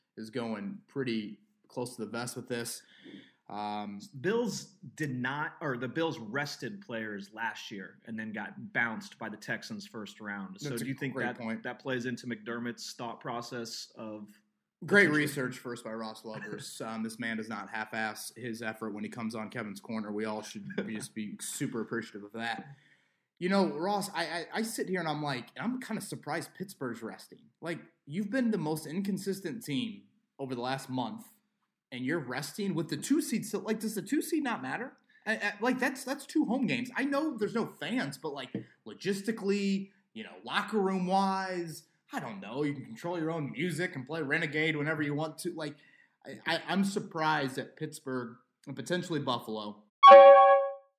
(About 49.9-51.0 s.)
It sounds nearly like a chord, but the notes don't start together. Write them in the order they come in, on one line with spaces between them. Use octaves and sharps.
C#6 G5 C#5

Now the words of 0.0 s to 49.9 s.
is going pretty close to the vest with this. Um, Bills did not, or the Bills rested players last year and then got bounced by the Texans first round. So do you think that point. that plays into McDermott's thought process of Great research first by Ross Lovers. Um, this man does not half-ass his effort when he comes on Kevin's corner. We all should just be super appreciative of that. You know, Ross, I, I, I sit here and I'm like, I'm kind of surprised Pittsburgh's resting. Like, you've been the most inconsistent team over the last month, and you're resting with the two seed. So, like, does the two seed not matter? I, I, like, that's that's two home games. I know there's no fans, but like logistically, you know, locker room wise, I don't know. You can control your own music and play Renegade whenever you want to. Like, I, am surprised that Pittsburgh and potentially Buffalo